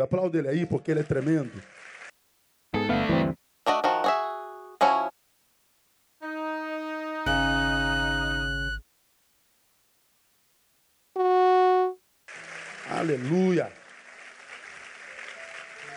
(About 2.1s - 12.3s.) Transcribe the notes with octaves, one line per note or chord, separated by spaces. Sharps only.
G#2 B3 G#4 A4
G1 A3 B3 D4 E5 F5
D2 G2 D3 E3 C4
A3 D4 F#4 D#5
D#3 F3 F#4
F#4 G#4 E5
F3 C#4 E4 F#4 C#5
D#4
G#1 C#3 F#6
F#4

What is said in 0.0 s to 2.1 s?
Aplauda ele aí, porque ele é tremendo.